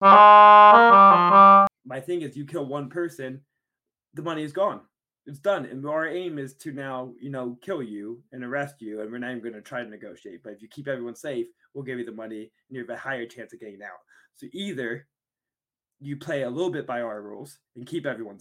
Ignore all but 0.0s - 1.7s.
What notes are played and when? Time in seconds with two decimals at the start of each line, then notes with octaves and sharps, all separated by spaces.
0.03 G3
0.12 G#3
0.72 A#3
0.91 G3
1.11 F3
1.31 G3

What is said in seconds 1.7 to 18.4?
my thing is, you kill one person, the money is gone. It's done, and our aim is to now, you know, kill you and arrest you, and we're not even going to try to negotiate. But if you keep everyone safe, we'll give you the money, and you have a higher chance of getting out. So either you play a little bit by our rules and keep everyone